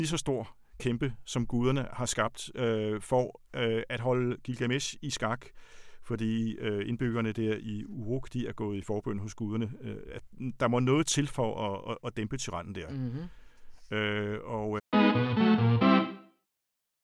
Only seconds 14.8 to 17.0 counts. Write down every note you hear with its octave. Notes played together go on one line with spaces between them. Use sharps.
G#3 B3 D#4
B2
F#3 A3
A#2
G3 C4 E4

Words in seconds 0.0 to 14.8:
lige så stor kæmpe, som guderne har skabt øh, for øh, at holde Gilgamesh i skak fordi øh, indbyggerne der i Uruk, de er gået i forbøn hos guderne. Øh, at der må noget til for at, at, at dæmpe tyrannen der. Mm-hmm. Øh, og,